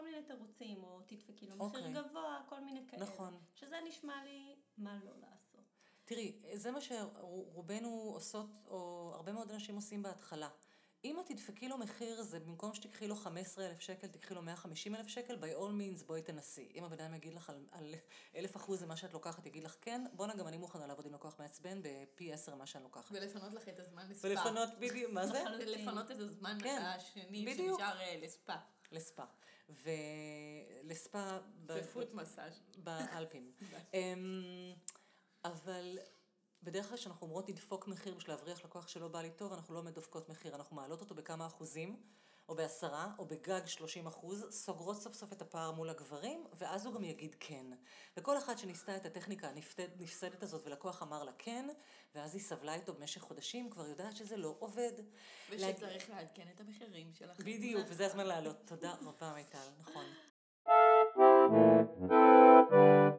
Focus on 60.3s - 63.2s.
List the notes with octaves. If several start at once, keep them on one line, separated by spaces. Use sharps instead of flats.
A4 E5 F5
C4 E4 G4
A#2 E3 A3
F#2
C4 E4 A4 B4 G5
D3 G3 B4 D5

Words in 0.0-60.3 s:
מיני תירוצים, או תדפקי לו מחיר אוקיי. גבוה, כל מיני כאלה. נכון. שזה נשמע לי מה לא לעשות. תראי, זה מה שרובנו עושות, או הרבה מאוד אנשים עושים בהתחלה. אם את תדפקי לו מחיר, זה במקום שתקחי לו 15,000 שקל, תקחי לו 150,000 שקל, by all means בואי תנסי. אם הבן אדם יגיד לך על, על אלף אחוז זה מה שאת לוקחת, יגיד לך כן, בואנה גם אני מוכנה לעבוד עם לקוח מעצבן בפי עשר מה שאני לוקחת. ולפנות לך את הזמן לספה. ולפנות בדיוק, מה זה? לחלוטין. לפנות את הזמן כן, השני. שנשאר לספה. לספה. ולספה... ופוט מסאז'. באלפים. אמ, אבל בדרך כלל כשאנחנו אומרות נדפוק מחיר בשביל להבריח לקוח שלא בא לי טוב, אנחנו לא מדופקות מחיר, אנחנו מעלות אותו בכמה אחוזים, או בעשרה, או בגג 30 אחוז, סוגרות סוף סוף את הפער מול הגברים, ואז הוא גם יגיד כן. וכל אחת שניסתה את הטכניקה הנפסדת הזאת, ולקוח אמר לה כן, ואז היא סבלה איתו במשך חודשים, כבר יודעת שזה לא עובד. ושצריך לעדכן את המחירים שלכם. בדיוק, וזה הזמן לעלות. תודה רבה, מיטל, נכון.